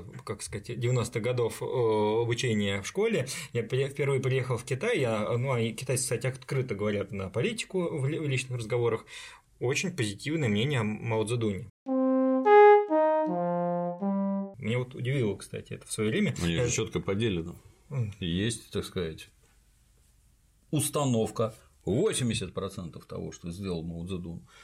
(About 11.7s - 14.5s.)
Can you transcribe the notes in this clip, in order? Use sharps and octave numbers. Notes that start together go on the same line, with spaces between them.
C4
G#4
D#4
F3
G3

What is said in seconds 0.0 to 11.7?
как сказать, 90-х годов э, обучения в школе, я впервые приехал в Китай, я, ну, а китайцы, кстати, открыто говорят на политику в личных разговорах, очень позитивное мнение о Мао Цзэдуне.